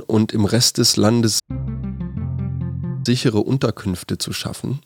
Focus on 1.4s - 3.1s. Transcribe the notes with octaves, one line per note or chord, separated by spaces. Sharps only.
C2 C3 C4
A3
G3
F3
F2 C3 A3
G3
F3
C3 F3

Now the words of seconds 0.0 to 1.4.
und im Rest des Landes